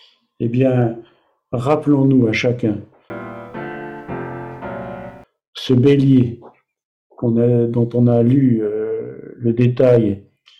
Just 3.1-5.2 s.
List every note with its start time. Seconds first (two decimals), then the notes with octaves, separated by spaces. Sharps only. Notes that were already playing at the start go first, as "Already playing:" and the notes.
Already playing: A#2 G3 B3 E4
3.54 D3 F3 A3
4.08 F1 F2 C3 F3 A3
4.62 C2 A#2 F#3